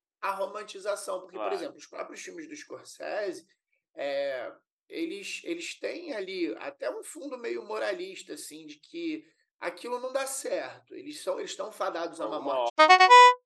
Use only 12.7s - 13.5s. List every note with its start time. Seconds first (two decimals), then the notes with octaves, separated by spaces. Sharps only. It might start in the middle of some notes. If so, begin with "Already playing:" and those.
12.79 D#4
12.89 F#4
13.00 F#4
13.10 B4